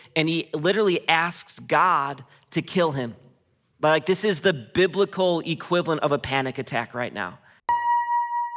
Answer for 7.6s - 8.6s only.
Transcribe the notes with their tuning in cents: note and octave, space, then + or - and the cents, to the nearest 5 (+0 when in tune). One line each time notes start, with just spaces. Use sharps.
A#5 +40